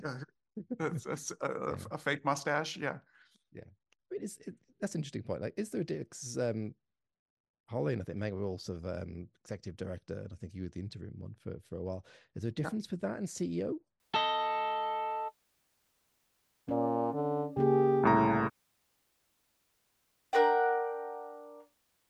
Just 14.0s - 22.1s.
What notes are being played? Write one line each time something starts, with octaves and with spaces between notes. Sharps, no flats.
A4 D#5
A#2 C#4 D5
D3
C#3 A#3 G4 G#4
C2 A2 A#5
D4 A#4 F#5 G5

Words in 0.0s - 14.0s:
uh, a, a- Yeah. a fake mustache. Yeah. Yeah. I mean, it, that's an interesting point. Like, is there a because um, Holland? I think Megan were also um, executive director, and I think you were the interim one for for a while. Is there a difference with that and CEO?